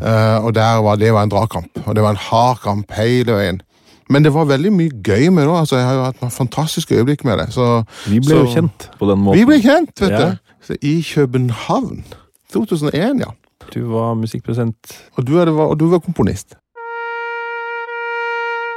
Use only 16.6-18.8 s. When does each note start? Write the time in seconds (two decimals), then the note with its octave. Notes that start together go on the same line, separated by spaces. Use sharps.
16.77 A#4
17.87 A#4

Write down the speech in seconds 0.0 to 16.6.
Uh, og der var det var en dragkamp, og det var en hard kamp hele veien. Men det var veldig mye gøy med det. altså Jeg har jo hatt noen fantastiske øyeblikk med det. Så Vi ble jo kjent på den måten. vi ble kjent, vet Ja. du. Så I København 2001, ja. Du var musikkprodusent. Og du, er, og du var komponist.